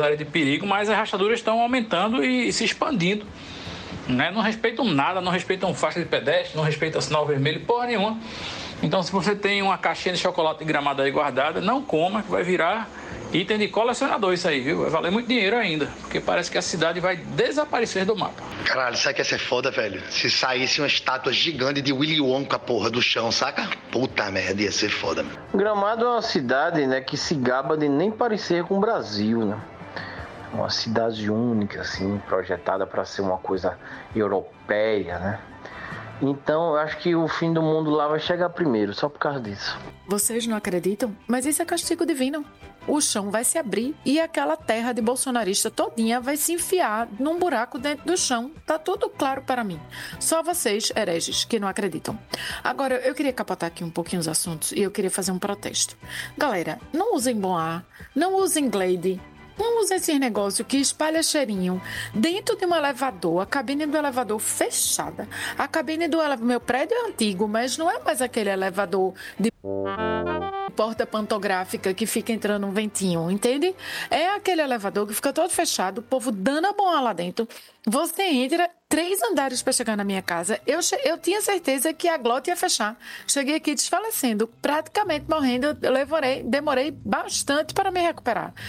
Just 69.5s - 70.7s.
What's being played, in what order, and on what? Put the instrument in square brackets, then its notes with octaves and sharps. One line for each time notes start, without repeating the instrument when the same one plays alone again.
[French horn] G2
[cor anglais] G3
[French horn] F2 [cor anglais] A3
[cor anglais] F4
D#4
G4
G4